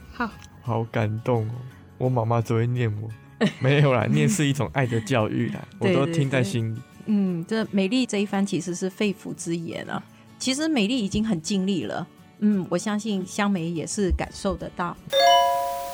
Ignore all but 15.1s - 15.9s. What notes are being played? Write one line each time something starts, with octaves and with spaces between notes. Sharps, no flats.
C#5
F5
B5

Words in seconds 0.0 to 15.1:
好，好感动哦！我妈妈只会念我，没有啦，念是一种爱的教育啦， 我都听在心里。对对对嗯，这美丽这一番其实是肺腑之言啊。其实美丽已经很尽力了，嗯，我相信香梅也是感受得到。